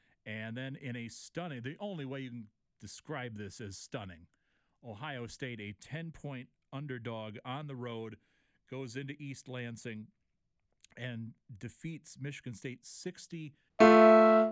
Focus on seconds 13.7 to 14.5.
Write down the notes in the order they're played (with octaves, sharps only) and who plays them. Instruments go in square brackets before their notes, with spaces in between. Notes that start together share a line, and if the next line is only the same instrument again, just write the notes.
[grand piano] A3 F4 [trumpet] E5